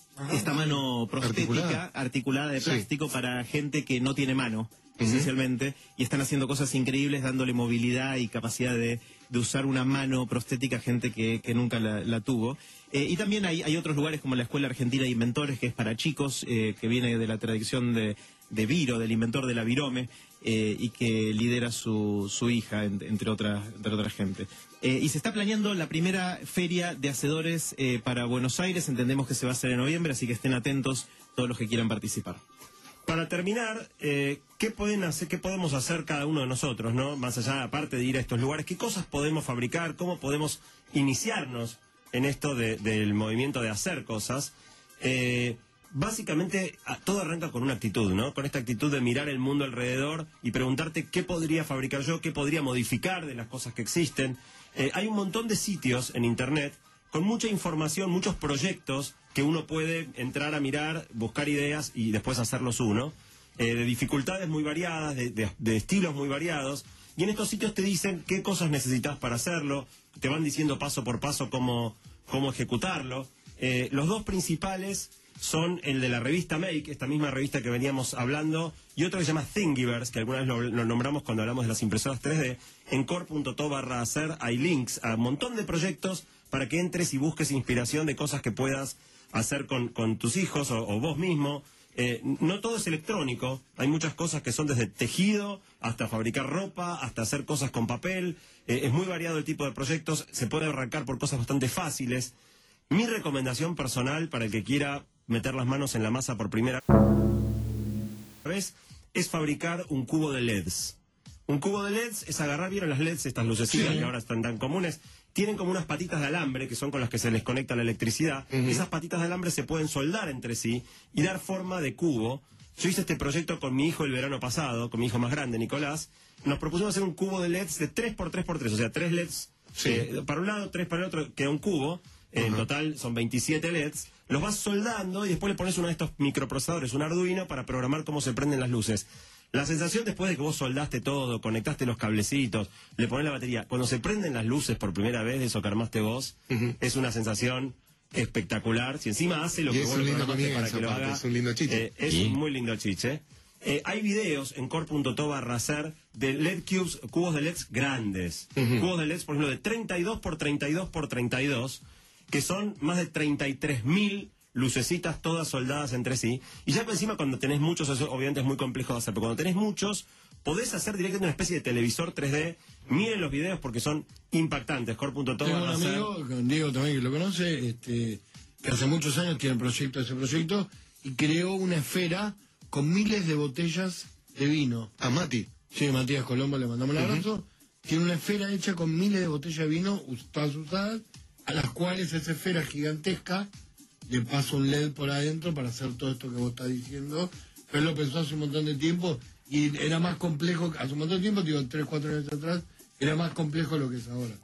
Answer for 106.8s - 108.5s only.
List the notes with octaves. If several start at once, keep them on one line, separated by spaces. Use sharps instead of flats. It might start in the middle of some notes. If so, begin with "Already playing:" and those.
C#2 A2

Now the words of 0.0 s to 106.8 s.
esta mano prostética Articulada. articulada, de Sí. plástico para gente que no tiene mano, esencialmente, y están haciendo cosas increíbles dándole movilidad y capacidad de, de usar una mano prostética a gente que, que nunca la, tuvo. Eh, y también hay, otros lugares como la Escuela Argentina de Inventores, que es para chicos, eh, que viene de la tradición de, de Viro, del inventor de la Virome, eh, y que lidera su, su hija, en- entre, otras entre otra gente. Y se está planeando la primera feria de hacedores para Buenos Aires, entendemos que se va a hacer en noviembre, así que estén atentos todos los que quieran participar. Para terminar, eh, ¿qué pueden hacer, qué podemos hacer cada uno de nosotros, no? Más allá, aparte de ir a estos lugares, ¿qué cosas podemos fabricar? ¿Cómo podemos iniciarnos en esto de- del movimiento de hacer cosas? Eh, básicamente, todo arranca con una actitud, ¿no? Con esta actitud de mirar el mundo alrededor y preguntarte qué podría fabricar yo, qué podría modificar de las cosas que existen. Eh, hay un montón de sitios en Internet con mucha información, muchos proyectos que uno puede entrar a mirar, buscar ideas y después hacerlos uno, eh, de dificultades muy variadas, de, de- estilos muy variados. Y en estos sitios te dicen qué cosas necesitas para hacerlo, te van diciendo paso por paso cómo, cómo ejecutarlo. Eh, los dos principales son el de la revista Make, esta misma revista que veníamos hablando, y otro que se llama Thingiverse, que alguna vez lo, nombramos cuando hablamos de las impresoras 3D. En core.to barra hacer hay links a un montón de proyectos para que entres y busques inspiración de cosas que puedas hacer con, con tus hijos o, o vos mismo. Eh, no todo es electrónico, hay muchas cosas que son desde tejido hasta fabricar ropa, hasta hacer cosas con papel. Eh, es muy variado el tipo de proyectos, se puede arrancar por cosas bastante fáciles. Mi recomendación personal para el que quiera meter las manos en la masa por primera